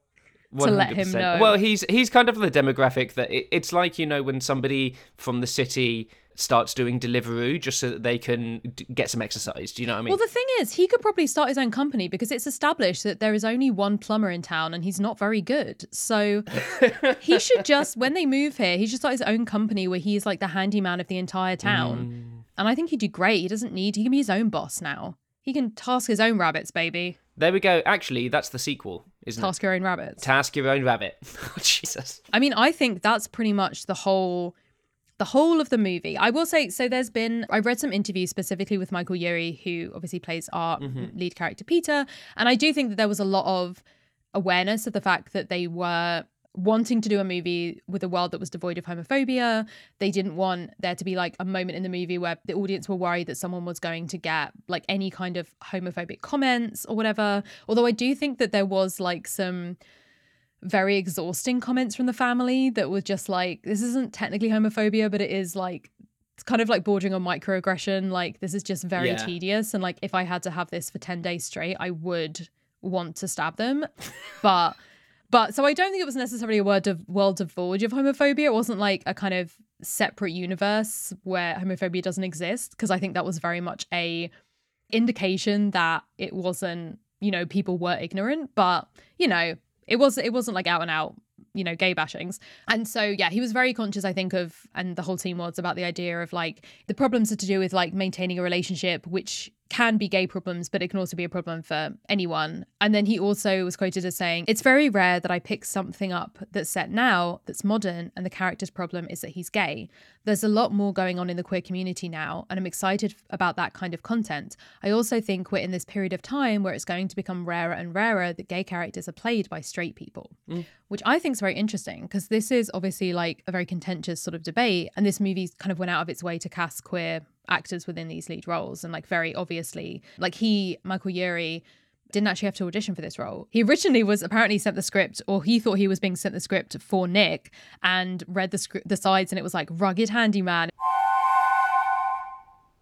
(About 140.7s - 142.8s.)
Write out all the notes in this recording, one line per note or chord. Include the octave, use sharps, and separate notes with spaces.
F#5 G5 A5 C6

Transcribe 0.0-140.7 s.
To let him know. Well, he's he's kind of the demographic that it, it's like you know when somebody from the city starts doing Deliveroo just so that they can d- get some exercise. Do you know what I mean? Well, the thing is, he could probably start his own company because it's established that there is only one plumber in town and he's not very good. So he should just, when they move here, he should start his own company where he's like the handyman of the entire town. Mm. And I think he'd do great. He doesn't need, he can be his own boss now. He can task his own rabbits, baby. There we go. Actually, that's the sequel, isn't it? Task your own rabbits. it? Task your own rabbit. Oh, Jesus. I mean, I think that's pretty much the whole the whole of the movie. I will say so there's been I read some interviews specifically with Michael Urie who obviously plays our mm-hmm. lead character Peter, and I do think that there was a lot of awareness of the fact that they were wanting to do a movie with a world that was devoid of homophobia. They didn't want there to be like a moment in the movie where the audience were worried that someone was going to get like any kind of homophobic comments or whatever. Although I do think that there was like some very exhausting comments from the family that were just like, this isn't technically homophobia, but it is like, it's kind of like bordering on microaggression. Like, this is just very Yeah. tedious. And like, if I had to have this for 10 days straight, I would want to stab them. but, but so I don't think it was necessarily a word of world devoid of homophobia. It wasn't like a kind of separate universe where homophobia doesn't exist. Cause I think that was very much a indication that it wasn't, you know, people were ignorant, but you know, it was it wasn't like out and out you know gay bashings and so yeah he was very conscious i think of and the whole team was about the idea of like the problems are to do with like maintaining a relationship which can be gay problems but it can also be a problem for anyone. And then he also was quoted as saying it's very rare that i pick something up that's set now that's modern and the character's problem is that he's gay. There's a lot more going on in the queer community now and i'm excited about that kind of content. I also think we're in this period of time where it's going to become rarer and rarer that gay characters are played by straight people mm. which I think is very interesting because this is obviously like a very contentious sort of debate. And this movie kind of went out of its way to cast queer actors within these lead roles. And like, very obviously, like he, Michael Urie, didn't actually have to audition for this role. He originally was apparently sent the script, or he thought he was being sent the script for Nick, and read the script, the sides, and it was like rugged handyman,